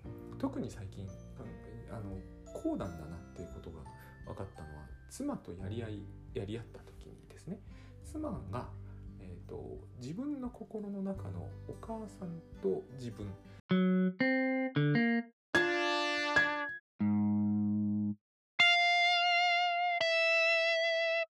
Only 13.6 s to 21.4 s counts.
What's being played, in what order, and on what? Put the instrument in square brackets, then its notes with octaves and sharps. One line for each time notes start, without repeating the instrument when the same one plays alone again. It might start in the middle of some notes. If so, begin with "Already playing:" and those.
[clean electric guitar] F#3
C4
D3
A#3
[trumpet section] D4 [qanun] F4 F5 A5 [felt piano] G#6
[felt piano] G#6
[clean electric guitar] G#2
[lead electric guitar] F5
E5